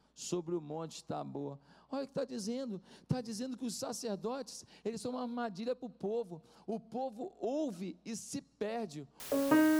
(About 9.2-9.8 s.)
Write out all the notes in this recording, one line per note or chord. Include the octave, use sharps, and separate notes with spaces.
C#4
D#4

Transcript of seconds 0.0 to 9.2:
sobre o monte Tabor. Olha o que está dizendo. Está dizendo que os sacerdotes, eles são uma armadilha para o povo. O povo ouve e se perde.